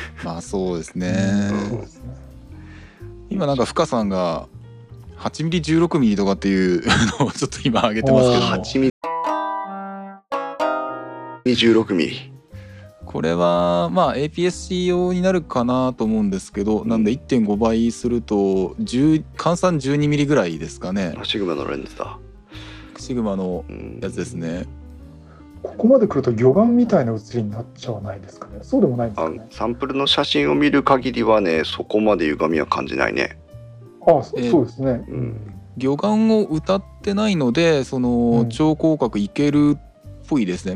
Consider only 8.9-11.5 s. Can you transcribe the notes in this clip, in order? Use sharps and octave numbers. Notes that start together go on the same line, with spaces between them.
E3 B5
A3 D#4 G4
G3
E3 C#4 C#5 E5
C3 F#3 D#4 F5
B2 E4 A#4